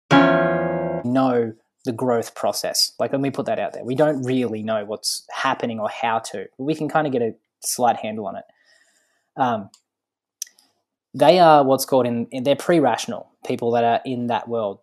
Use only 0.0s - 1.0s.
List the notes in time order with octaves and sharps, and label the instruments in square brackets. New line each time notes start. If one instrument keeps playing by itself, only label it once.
[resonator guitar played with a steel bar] E2 F3 C#4